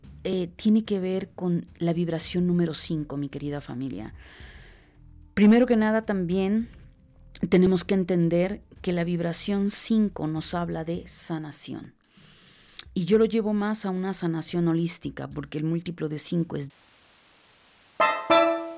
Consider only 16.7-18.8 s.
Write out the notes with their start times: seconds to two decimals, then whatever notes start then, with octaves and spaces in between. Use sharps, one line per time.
18.00 D#5 E5 A5 C6
18.30 E4 D5 E5 A5 D6 E6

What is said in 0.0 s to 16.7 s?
eh, tiene que ver con la vibración número 5, mi querida familia? Primero que nada también tenemos que entender que la vibración 5 nos habla de sanación. Y yo lo llevo más a una sanación holística, porque el múltiplo de 5 es